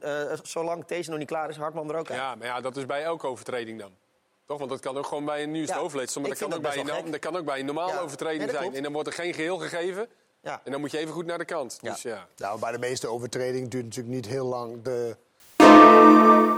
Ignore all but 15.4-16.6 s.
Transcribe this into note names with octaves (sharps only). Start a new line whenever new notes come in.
A3 D#4 F4 B4 C5 D6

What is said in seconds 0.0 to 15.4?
Uh, zolang deze nog niet klaar is, Hartman er ook uit. Ja, maar ja, dat is bij elke overtreding dan. Toch? Want dat kan ook gewoon bij een nieuw ja, maar dat kan, ook bij een, dat kan ook bij een normale ja. overtreding ja, zijn. Klopt. En dan wordt er geen geheel gegeven. Ja. En dan moet je even goed naar de kant. Ja. Dus, ja. Nou, bij de meeste overtredingen duurt het natuurlijk niet heel lang. De,